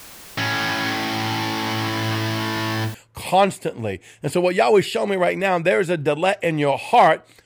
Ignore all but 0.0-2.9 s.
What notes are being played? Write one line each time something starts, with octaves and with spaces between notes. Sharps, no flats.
A2 C#4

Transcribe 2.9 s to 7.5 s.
constantly. And so what Yahweh showed me right now, there's a delet in your heart